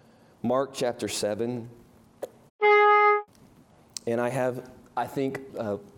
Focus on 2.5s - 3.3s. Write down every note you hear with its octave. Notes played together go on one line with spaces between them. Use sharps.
G#4